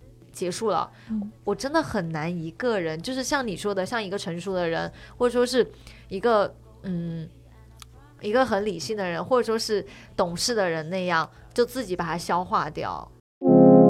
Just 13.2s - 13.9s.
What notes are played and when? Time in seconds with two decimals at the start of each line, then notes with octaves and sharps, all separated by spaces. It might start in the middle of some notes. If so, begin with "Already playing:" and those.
13.43 C#3 F3 G#3 C4 F4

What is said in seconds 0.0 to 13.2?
结束了。我真的很难一个人，就是像你说的，像一个成熟的人，或者说是一个嗯。一个很理性的人，或者说是懂事的人那样，就自己把它消化掉。